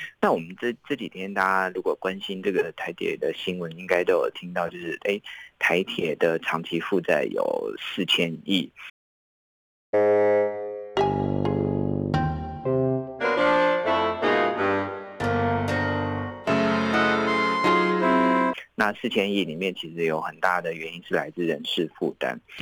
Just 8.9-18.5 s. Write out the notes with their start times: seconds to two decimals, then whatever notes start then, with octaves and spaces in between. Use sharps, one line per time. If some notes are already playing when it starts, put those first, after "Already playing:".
9.93 G#2
10.97 G1 G4 E5 G#5
11.45 F4 G#4
12.14 D#2 C4 G5
12.65 C3 G4 C5
13.21 F#3 A#3 B3 D4 A#4 C5
13.37 F3 D4
13.85 F2 A3 E4
14.22 G#2 B2 A#3 D#4 F4 G#4
14.57 G2
15.20 G1 F3 A3 A#3 A#4
15.68 D#3 D4 F#4 C5
16.47 F#2 C#3 A3 A4 C5 E5
16.93 E4 D#5 F#5
17.27 C6
17.64 F#3 D#4 F4 G#4
18.01 C4 E4 C5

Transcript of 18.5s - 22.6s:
那四千亿里面其实有很大的原因是来自人事负担，